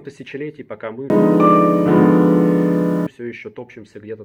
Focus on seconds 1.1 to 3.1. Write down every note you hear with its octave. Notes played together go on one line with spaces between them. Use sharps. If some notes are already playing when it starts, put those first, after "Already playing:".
Already playing: D3 F3 G#3 B3 D#4 D#5
D5 D6
D3 F3 G#3 B3